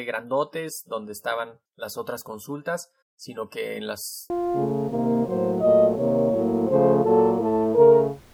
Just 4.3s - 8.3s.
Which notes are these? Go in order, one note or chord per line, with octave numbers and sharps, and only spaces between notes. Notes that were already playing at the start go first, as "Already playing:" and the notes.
Already playing: F4
C#3 A3
C3 D#3 A#3
A2 F#3 A#3 C5
A#2 F#3 A3 D#5
C3 D#3 A#3 C#5
A2 F#3 A#3
C#3 F3 A3 C5
A#2 F#3 A#3 A4
A2 A3 A4
C#3 A3 A#4